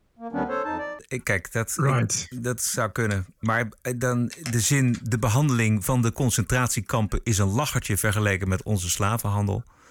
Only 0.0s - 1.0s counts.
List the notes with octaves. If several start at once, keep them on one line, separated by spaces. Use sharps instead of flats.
A#3
D2 D#3 G3 B3 C#4 D4
A4 C5 C#5
F2 D#4 A5
D5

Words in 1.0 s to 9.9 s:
kijk, dat, right. dat zou kunnen. Maar eh, dan de zin, de behandeling van de concentratiekampen is een lachertje vergeleken met onze slavenhandel.